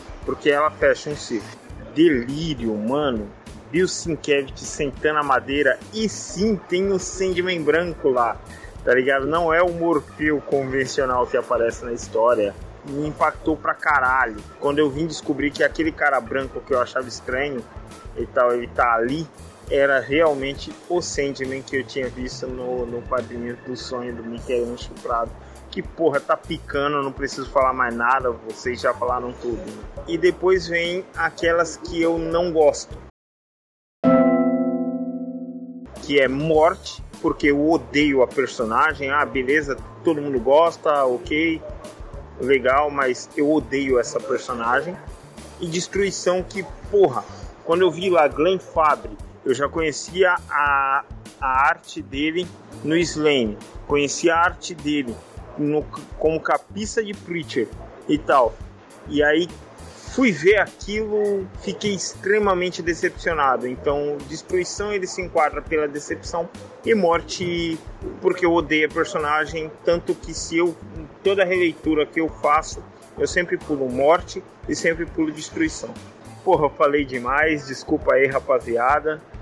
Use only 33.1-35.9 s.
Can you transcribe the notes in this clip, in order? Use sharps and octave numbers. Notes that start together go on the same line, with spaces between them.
F3 B3 C4 E5